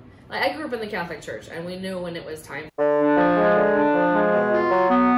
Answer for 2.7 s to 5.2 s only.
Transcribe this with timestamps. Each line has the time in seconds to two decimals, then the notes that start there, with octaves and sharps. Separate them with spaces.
2.78 D3
2.98 D4
3.17 F3
3.36 G#3
3.55 D3
3.75 D4
3.94 F3
4.14 G#3
4.32 B2
4.51 F4
4.71 F#3
4.90 B3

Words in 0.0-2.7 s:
like I grew up in the Catholic Church, and we knew when it was time